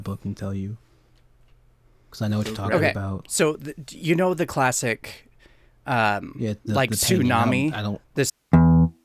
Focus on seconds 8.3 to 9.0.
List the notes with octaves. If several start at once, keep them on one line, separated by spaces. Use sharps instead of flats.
E2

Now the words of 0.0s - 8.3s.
book and tell you. Because I know what you're talking Okay, about. so the, you know the classic, um, Yeah, the, like the painting, I don't- tsunami. I don't. the